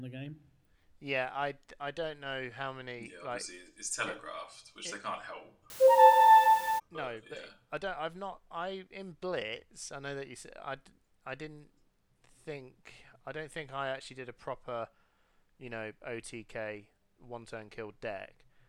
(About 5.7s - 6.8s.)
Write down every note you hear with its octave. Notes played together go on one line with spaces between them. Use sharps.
C5
A#5
A5